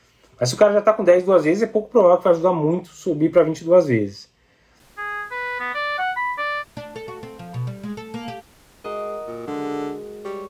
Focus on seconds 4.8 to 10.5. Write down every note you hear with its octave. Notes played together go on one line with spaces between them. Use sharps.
G#4
B4
B3
D5
F#5
B5
D5
D4
A4
F#4
C4
F3
B2
G3
G#3
A4
A#3
G4
G#3 F#4 A#4 D#5
A#2
D3 G#3
G3 C#5